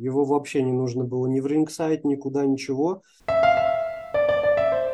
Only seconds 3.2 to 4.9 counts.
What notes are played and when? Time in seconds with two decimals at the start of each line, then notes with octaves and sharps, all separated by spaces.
3.28 E5
3.43 F5
3.57 E5
4.14 D5
4.29 D5
4.43 D5
4.57 E5
4.72 C5